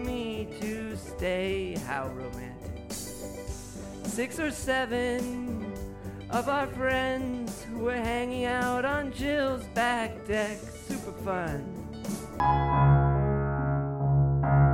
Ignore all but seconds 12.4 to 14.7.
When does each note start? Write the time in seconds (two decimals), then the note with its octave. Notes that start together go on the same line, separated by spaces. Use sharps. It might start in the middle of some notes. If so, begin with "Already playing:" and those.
Already playing: C#2 C#3 G#5 B5
12.72 C#2
13.15 G#3
13.58 C#3
14.00 C#2
14.43 C#2